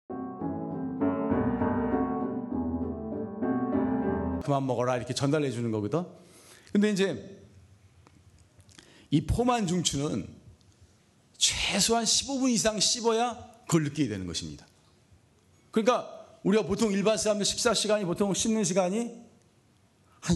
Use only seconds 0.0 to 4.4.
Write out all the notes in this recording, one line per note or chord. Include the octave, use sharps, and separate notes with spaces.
C3 G3 C4 F#4
F#2 E3 A3
D3 G3 C4
F#2 D3 F#3 A3
C2 B2 G3 D4
C2 B2 A3 C4
D3 A3 C4 F#4
B2 G3 D4
E2 C3 E3 B3
D3 A3 E4 G4
A2 G3 D4
B2 A3 C4 F#4
D2 C3 G3 D4
E2 C3 G3 C4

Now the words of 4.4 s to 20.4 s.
그만 먹어라, 이렇게 전달해 주는 거거든. 근데 이제 이 포만 중추는 최소한 15분 이상 씹어야 그걸 느끼게 되는 것입니다. 그러니까 우리가 보통 일반 사람들 식사 시간이 보통 씹는 시간이 한